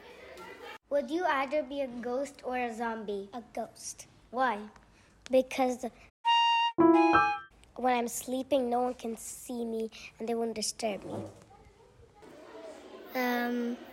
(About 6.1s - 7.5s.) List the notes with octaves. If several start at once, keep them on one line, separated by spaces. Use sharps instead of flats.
A#5
E4 F4
G#5
D6 E6 G6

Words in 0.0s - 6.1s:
Would you either be a ghost or a zombie? A ghost. Why? Because